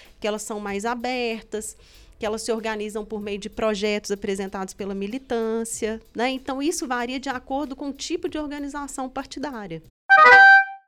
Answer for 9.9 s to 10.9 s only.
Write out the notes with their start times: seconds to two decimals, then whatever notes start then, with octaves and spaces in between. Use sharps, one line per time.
10.10 G5
10.17 D#5
10.25 B4
10.32 G5